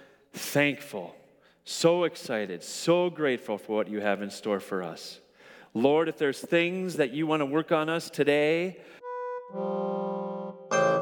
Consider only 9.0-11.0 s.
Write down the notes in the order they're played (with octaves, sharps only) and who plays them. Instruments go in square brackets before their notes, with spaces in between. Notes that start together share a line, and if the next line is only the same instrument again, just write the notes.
[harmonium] B4
F3 G3
[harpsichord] A1 C5 G5 [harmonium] C#3 E3 F3